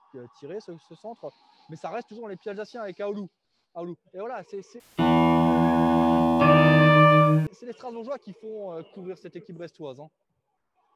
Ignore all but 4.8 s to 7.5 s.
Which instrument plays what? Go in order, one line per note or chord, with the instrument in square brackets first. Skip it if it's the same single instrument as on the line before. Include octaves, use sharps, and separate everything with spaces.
[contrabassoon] E2 [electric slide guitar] E3
[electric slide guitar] D#3 [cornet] D5